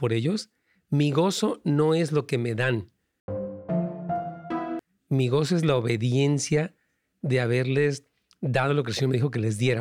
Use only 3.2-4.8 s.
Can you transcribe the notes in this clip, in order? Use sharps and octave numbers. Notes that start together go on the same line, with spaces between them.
G2 C5
D3 F3 E5
E3 F5
B3 E4